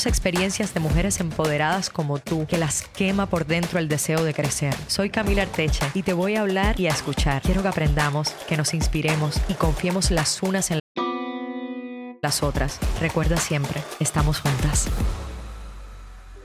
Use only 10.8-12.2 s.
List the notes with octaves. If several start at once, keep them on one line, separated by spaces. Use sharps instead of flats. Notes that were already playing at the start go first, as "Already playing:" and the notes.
B3 C4 F4 D6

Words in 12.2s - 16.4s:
las otras. Recuerda siempre, estamos juntas.